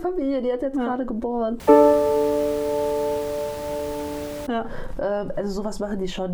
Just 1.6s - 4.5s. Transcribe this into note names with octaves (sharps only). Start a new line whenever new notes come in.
D4 A4 D5 A5